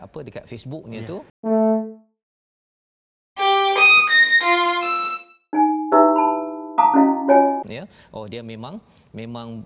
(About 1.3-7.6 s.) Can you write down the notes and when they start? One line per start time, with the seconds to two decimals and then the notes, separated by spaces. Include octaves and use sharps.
1.44 A3
3.39 G4
3.78 D#6
4.10 A#6
4.43 F4
4.82 E6
5.53 D#4 G#5
5.92 D#4 E4 G4 B4 E5 E6
6.16 A5 B5
6.78 F5 A5 A#5 D6 D#6
6.94 C#4 E4 F#4 D#5 F5
7.28 F4 F#4 C#5 D#5 G5 G#5